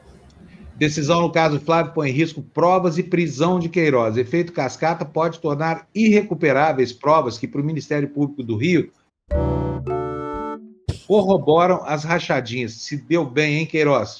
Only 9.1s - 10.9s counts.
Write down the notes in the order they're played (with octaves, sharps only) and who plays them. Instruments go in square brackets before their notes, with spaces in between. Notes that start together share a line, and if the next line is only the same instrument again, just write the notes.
[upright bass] D2 C3 [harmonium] G2 E3 F#3 [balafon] D5
[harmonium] D4 A4 [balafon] F#4 F5
[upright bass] G#3 A3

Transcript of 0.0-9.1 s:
Decisão no caso Flávio põe em risco provas e prisão de Queiroz. Efeito cascata pode tornar irrecuperáveis provas que, para o Ministério Público do Rio,